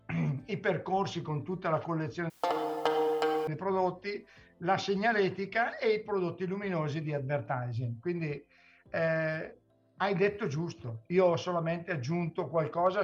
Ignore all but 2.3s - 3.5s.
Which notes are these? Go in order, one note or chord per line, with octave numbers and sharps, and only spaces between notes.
F3
D#3
D#3
D#3